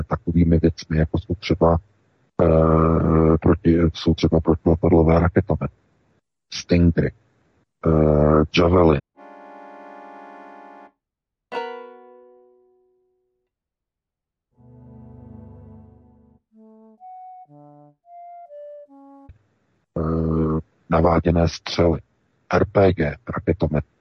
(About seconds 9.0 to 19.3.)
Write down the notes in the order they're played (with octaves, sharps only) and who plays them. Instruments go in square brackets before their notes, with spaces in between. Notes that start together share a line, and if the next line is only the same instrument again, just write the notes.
[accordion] G3 G#3 C#4 D4 F4
[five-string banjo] B3 F#4 A#4 B4
[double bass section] G1 D2 B2 A3 B3
[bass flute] A3
F#5
D3
F5
D5
C#4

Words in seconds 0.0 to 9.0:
takovými věcmi, jako jsou třeba e, proti, jsou třeba protiletadlové raketomety, Stingry, e, Javelin,